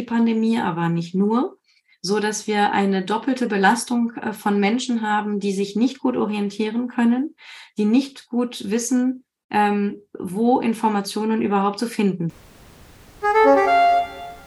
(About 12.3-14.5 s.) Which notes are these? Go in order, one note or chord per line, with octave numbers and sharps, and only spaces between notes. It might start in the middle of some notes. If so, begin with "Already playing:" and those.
G#4
A4
C#4
G4
F5